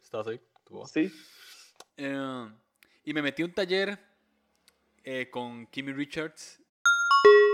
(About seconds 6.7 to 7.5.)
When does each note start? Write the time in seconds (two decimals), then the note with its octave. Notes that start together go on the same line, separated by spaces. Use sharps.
6.86 F6
7.11 C#6
7.25 G#4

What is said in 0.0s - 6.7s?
estabas ahí. Sí. Eh, y me metí un taller eh, con Kimmy Richards